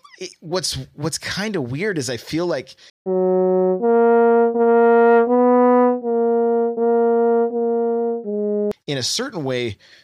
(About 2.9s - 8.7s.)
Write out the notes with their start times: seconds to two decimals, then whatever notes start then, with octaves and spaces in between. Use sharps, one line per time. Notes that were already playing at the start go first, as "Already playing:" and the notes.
3.07 F#3
3.82 A#3
4.55 A#3
5.29 B3
6.04 A#3
6.78 A#3
7.52 A#3
8.25 G#3